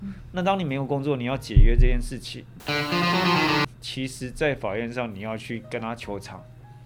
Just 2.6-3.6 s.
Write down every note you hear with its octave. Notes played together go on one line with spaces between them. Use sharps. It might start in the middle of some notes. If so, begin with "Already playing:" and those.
D3
F3
F3
F#3
F3
D#3
D3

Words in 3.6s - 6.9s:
其实在法院上你要去跟他求偿，